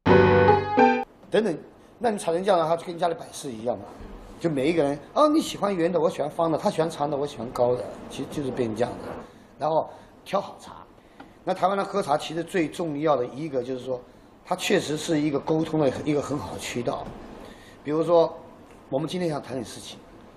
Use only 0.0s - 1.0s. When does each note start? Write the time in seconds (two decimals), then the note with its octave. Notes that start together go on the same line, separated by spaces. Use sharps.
0.06 G1 D#2 F#3 B4
0.48 G#4
0.77 B3 A4 G5 A5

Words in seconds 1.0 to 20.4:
等等。那你炒成这样的话，就跟家里摆饰一样嘛。就每一个人，哦，你喜欢圆的，我喜欢方的；他喜欢长的，我喜欢高的。其实就是变这样的。然后挑好茶。那台湾的喝茶其实最重要的一个就是说，它确实是一个沟通的一个很好的渠道。比如说，我们今天想谈点事情，